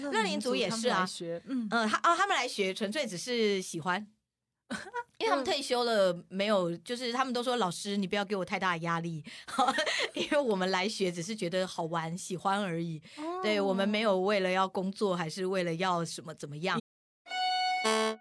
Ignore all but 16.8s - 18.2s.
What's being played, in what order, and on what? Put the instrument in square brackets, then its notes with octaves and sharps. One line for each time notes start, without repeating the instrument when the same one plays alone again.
[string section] F#5
[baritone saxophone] A3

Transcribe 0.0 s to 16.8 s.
乐龄族也是啊，学嗯嗯，他哦，他们来学纯粹只是喜欢，因为他们退休了，没有，就是他们都说老师，你不要给我太大的压力，因为我们来学只是觉得好玩、喜欢而已。对我们没有为了要工作，还是为了要什么怎么样？